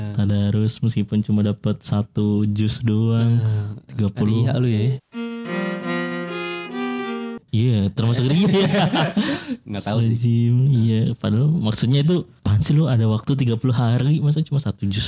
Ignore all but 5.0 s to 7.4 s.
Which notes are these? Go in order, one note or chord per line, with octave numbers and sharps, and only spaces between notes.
A#3
F3 G3
F3 B3
F4 G#4
B3 G4
A#3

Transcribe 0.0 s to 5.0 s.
Tadarus meskipun cuma dapat satu jus doang. 30 Iya lu ya.